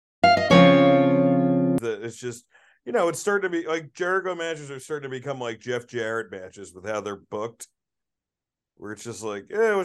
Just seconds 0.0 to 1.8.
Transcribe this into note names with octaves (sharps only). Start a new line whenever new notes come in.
F5
D#5
C#3 F3 C4 F4 C#5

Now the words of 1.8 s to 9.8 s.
that it's just you know, it's starting to be like Jericho matches are starting to become like Jeff Jarrett matches with how they're booked. Where it's just like, yeah, we'll